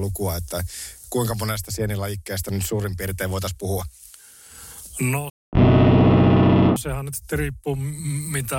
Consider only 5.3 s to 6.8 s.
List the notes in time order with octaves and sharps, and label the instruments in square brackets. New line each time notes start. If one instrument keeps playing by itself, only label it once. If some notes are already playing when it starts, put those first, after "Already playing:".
[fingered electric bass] F#1 F#2 B2